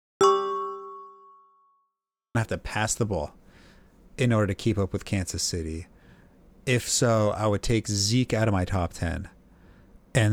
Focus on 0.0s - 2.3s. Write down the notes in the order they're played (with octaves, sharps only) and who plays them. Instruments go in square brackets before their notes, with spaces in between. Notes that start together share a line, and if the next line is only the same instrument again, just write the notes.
[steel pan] G4 [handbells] C#6 E6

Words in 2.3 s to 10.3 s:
to have to pass the ball in order to keep up with Kansas City. If so, I would take Zeke out of my top 10 and